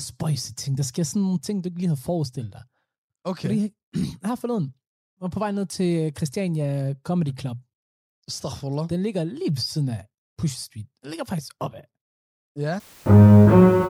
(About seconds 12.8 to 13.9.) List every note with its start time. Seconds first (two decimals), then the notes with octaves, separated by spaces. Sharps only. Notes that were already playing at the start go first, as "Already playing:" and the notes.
13.05 G#2
13.49 F#3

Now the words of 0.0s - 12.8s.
spøjse ting, der sker sådan nogle ting, du ikke lige har forestillet dig. Okay, Fordi her forleden, jeg var på vej ned til Christiania Comedy Club. Astaghfirullah. Den ligger lige ved siden af Pusher Street. Den ligger faktisk op af Ja.